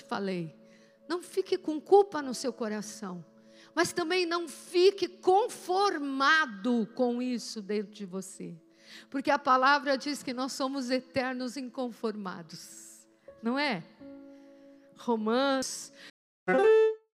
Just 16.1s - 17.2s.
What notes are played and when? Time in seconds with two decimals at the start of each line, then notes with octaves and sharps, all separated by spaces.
16.48 F#3
16.53 C4
16.58 G4
16.63 A4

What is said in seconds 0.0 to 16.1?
falei. Não fique com culpa no seu coração. Mas também não fique conformado com isso dentro de você. Porque a palavra diz que nós somos eternos inconformados, não é? Romanos,